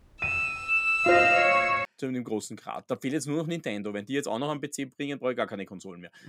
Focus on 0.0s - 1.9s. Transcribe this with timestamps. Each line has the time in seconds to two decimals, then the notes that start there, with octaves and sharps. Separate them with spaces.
0.22 E6 D#7
1.06 F4 C5 D#5 F5
1.36 C#5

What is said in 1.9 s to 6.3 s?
zu einem großen Grad. Da fehlt jetzt nur noch Nintendo. Wenn die jetzt auch noch am PC bringen, brauche ich gar keine Konsolen mehr.